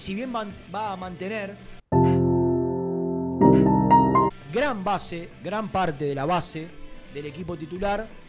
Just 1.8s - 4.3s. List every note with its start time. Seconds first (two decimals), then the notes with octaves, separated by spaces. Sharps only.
1.92 F2 C3 F3 A5
3.41 C2 C3 D#3 G3 A#5
3.66 A5
3.91 A#5
4.15 C6